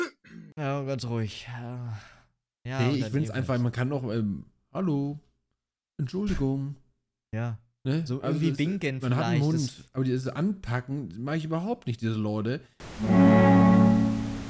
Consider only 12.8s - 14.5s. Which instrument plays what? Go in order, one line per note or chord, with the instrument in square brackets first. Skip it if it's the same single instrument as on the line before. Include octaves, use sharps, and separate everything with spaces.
[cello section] A2 F#3 A3 C#4